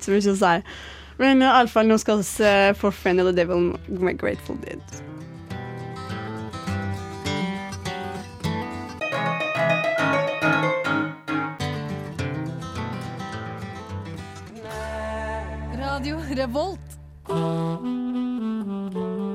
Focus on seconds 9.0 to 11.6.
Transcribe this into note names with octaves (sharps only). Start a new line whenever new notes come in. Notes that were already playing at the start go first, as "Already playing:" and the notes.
D#5
C3 E3 G#3 C#5
D#5
D#5
C3 E3 G#3 E5
D#5
E5
G#2 D#3 A3 C#4 D#5
C#5
D#5
G#2 D#3 A3 C#4 D#5
C#5
C5
G#2 D#3 G#3 C#4
G#2 D#3 G#3 C#4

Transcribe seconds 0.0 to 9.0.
ikke så mye å si. Men uh, iallfall, nå skal vi se For Friend of the Devil med Grateful Dead.